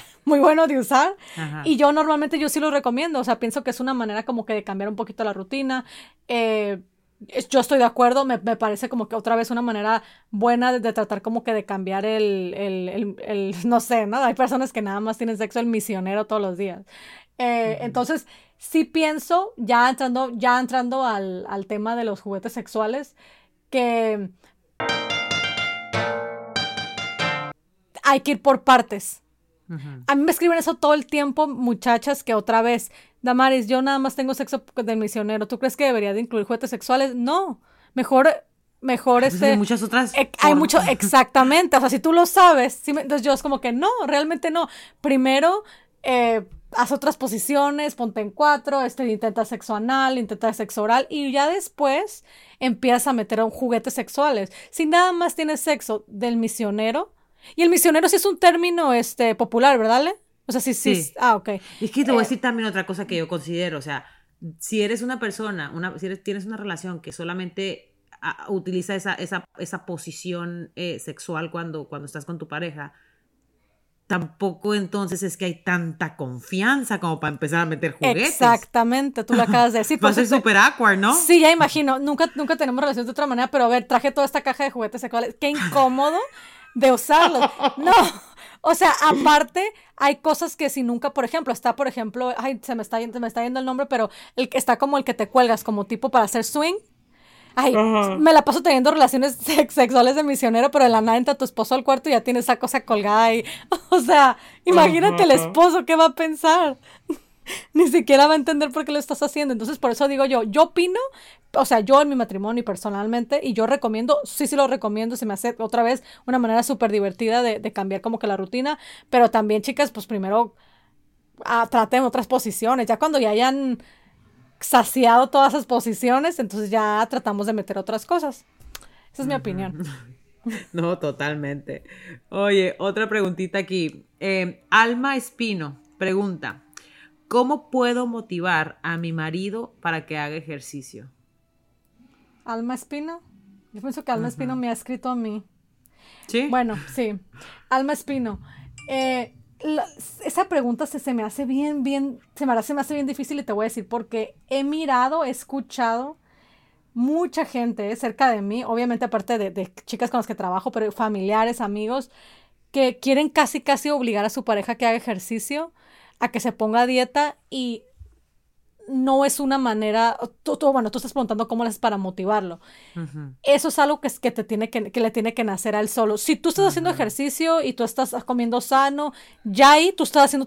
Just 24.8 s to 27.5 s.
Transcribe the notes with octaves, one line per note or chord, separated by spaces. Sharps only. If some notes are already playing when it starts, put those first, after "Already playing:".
Already playing: A#2 A3 C4 D#4 F5
G5
F5
F5
G5
F5
A#2 F3 A3
G5
G5
F5
D3 F3 C4 G5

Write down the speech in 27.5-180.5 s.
hay que ir por partes. A mí me escriben eso todo el tiempo, muchachas, que otra vez, Damaris, yo nada más tengo sexo del misionero. ¿Tú crees que debería de incluir juguetes sexuales? No. Mejor, mejor este. Hay muchas otras. hay mucho, exactamente. O sea, si tú lo sabes, entonces yo es como que no, realmente no. Primero, eh, haz otras posiciones, ponte en cuatro, este, intenta sexo anal, intenta sexo oral y ya después empiezas a meter juguetes sexuales. Si nada más tienes sexo del misionero, y el misionero sí es un término este, popular, ¿verdad, Le? O sea, sí, sí. Ah, ok. Y es que te voy a eh, decir también otra cosa que yo considero, o sea, si eres una persona, una, si eres, tienes una relación que solamente utiliza esa, esa, esa posición eh, sexual cuando, cuando estás con tu pareja, tampoco entonces es que hay tanta confianza como para empezar a meter juguetes. Exactamente, tú lo acabas de decir. Va a ser súper awkward, ¿no? Sí, ya imagino. Nunca, nunca tenemos relaciones de otra manera, pero a ver, traje toda esta caja de juguetes sexuales. Qué incómodo de usarlos. No. O sea, aparte, hay cosas que si nunca, por ejemplo, está, por ejemplo, ay, se me está, se me está yendo el nombre, pero el que está como el que te cuelgas, como tipo para hacer swing. Ay, me la paso teniendo relaciones sexuales de misionero, pero en la nada entra tu esposo al cuarto y ya tiene esa cosa colgada ahí. O sea, imagínate el esposo, ¿qué va a pensar? Ni siquiera va a entender por qué lo estás haciendo. Entonces, por eso digo yo, yo opino o sea, yo en mi matrimonio y personalmente, y yo recomiendo, sí, sí lo recomiendo, se me hace otra vez una manera súper divertida de, cambiar como que la rutina, pero también, chicas, pues primero ah, traten otras posiciones, ya cuando ya hayan saciado todas esas posiciones, entonces ya tratamos de meter otras cosas. Esa es mi opinión. No, totalmente. Oye, otra preguntita aquí. Eh, Alma Espino pregunta, ¿cómo puedo motivar a mi marido para que haga ejercicio? Alma Espino. Yo pienso que Alma Espino me ha escrito a mí. Sí. Bueno, sí. Alma Espino. Eh, esa pregunta se, me hace bien, bien, se me, hace, me bien difícil y te voy a decir porque he mirado, he escuchado mucha gente cerca de mí, obviamente aparte de, de, chicas con las que trabajo, pero familiares, amigos, que quieren casi, casi obligar a su pareja que haga ejercicio, a que se ponga a dieta y no es una manera, tú, bueno, tú estás preguntando cómo le haces para motivarlo. Eso es algo que, que, te tiene que, le tiene que nacer a él solo. Si tú estás haciendo ejercicio y tú estás comiendo sano, ya ahí tú estás haciendo